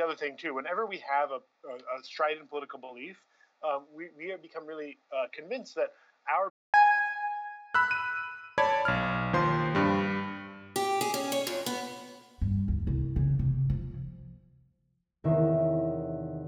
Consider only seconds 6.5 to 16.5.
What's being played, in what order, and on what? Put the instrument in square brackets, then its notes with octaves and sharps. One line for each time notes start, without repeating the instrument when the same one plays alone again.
[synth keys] G#5
[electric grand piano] B5 E6 F#6
D#7
C#5 D5 A5 B5 G#6
B1 F6
D#2 F3 C5 C6
G2 G3
[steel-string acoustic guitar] G4
G#4
C#4
C#5
F2
B3
[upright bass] G2
D2
C2
C#3
C3
F3
[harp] E2 C3 D#3 A#4 C#5 E5